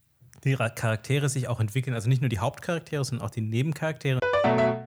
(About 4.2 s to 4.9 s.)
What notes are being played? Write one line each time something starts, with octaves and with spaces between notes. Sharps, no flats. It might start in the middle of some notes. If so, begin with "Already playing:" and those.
B4
D5
B2 F#3 A3 E5
E5